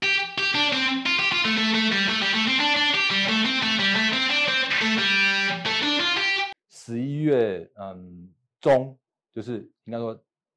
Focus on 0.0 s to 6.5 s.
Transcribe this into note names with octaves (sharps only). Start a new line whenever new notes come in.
G4
G4
D4
C4
F4
G4
F4
A3
A3
A3
G3
A3
G3
A3
C4
D4
D4
G4
G3
A3
C4
A3
G3
A3
C4
D4
C4
A3
G3
A3
D4
F4
G4